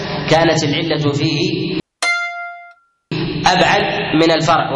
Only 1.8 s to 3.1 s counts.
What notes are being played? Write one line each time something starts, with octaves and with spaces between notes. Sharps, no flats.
F5